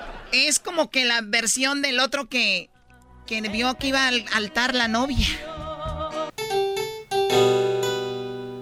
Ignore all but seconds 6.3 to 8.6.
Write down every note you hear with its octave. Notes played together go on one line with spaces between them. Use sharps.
A4
G4
A4
G4
B2 G3 B3 A4
B4